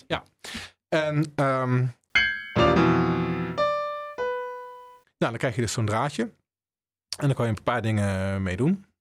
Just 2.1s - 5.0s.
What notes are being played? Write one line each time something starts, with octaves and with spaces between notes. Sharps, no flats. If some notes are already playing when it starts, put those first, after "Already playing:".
G6 G#6 C7 C#7 F#7
D#1 A1 D#2 F4 D5 F7
F2 B2 E3
D5
B4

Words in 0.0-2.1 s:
zit. En ehm,